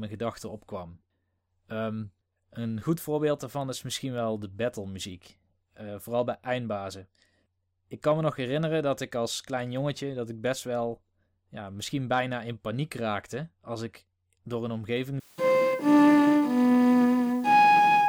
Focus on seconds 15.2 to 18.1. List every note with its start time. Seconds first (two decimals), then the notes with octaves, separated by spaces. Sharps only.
15.40 C5
15.83 D4
16.47 B3
17.47 G#5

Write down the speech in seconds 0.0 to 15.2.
mijn gedachten opkwam. Ehm, een goed voorbeeld daarvan is misschien wel de battle muziek. Eh, vooral bij eindbazen. Ik kan me nog herinneren dat ik als klein jongetje, dat ik best wel ja, misschien bijna in paniek raakte als ik door een omgeving